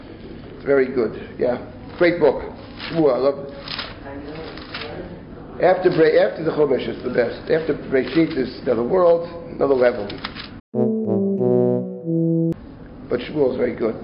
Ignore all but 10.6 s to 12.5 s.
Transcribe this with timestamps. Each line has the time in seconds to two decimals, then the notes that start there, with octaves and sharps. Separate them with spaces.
10.75 B2 A3
11.06 A2 G3
11.38 B2 F#3
12.03 E3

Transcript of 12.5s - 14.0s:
But Shmuel is very good.